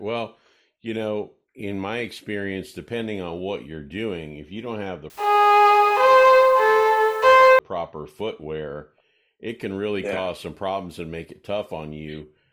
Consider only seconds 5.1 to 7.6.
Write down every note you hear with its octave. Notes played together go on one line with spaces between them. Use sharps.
G#4
C5
A4
C5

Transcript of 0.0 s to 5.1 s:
Well, you know, in my experience, depending on what you're doing, if you don't have the